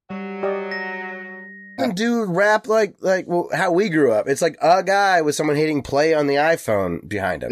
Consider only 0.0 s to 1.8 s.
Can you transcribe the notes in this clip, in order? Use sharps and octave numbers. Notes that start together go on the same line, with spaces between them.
F#3 G3
G4 D5 D#5
A#6